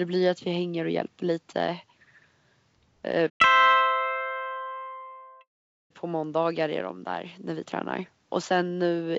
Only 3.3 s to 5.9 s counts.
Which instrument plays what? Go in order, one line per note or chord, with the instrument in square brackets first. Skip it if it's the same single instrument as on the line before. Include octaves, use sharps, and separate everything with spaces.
[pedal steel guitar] C5 E5